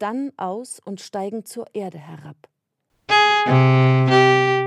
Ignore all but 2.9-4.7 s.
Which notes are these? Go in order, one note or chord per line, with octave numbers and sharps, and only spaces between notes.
G#4
C3
G4